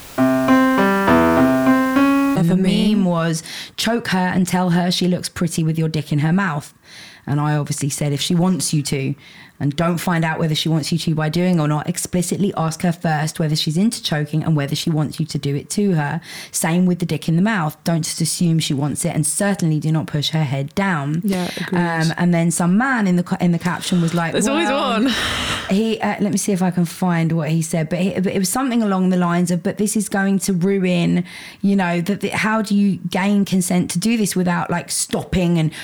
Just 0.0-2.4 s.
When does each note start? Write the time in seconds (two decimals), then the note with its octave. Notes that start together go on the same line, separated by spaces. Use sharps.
0.18 C3
0.48 C4
0.78 G3
1.07 E2
1.37 C3
1.66 C4
1.96 C#4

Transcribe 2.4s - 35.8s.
Love and the meme. meme was choke her and tell her she looks pretty with your dick in her mouth. And I obviously said if she wants you to, and don't find out whether she wants you to by doing or not, explicitly ask her first whether she's into choking and whether she wants you to do it to her. Same with the dick in the mouth. Don't just assume she wants it, and certainly do not push her head down. Yeah. Um, and then some man in the in the caption was like, There's always "Well, one." he uh, let me see if I can find what he said, but, he, but it was something along the lines of, "But this is going to ruin, you know, that how do you gain consent to do this without like stopping and